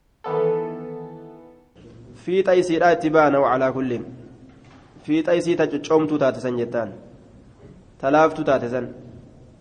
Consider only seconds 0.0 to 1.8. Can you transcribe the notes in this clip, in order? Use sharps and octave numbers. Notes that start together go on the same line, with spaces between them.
D#3 E3 B3 A4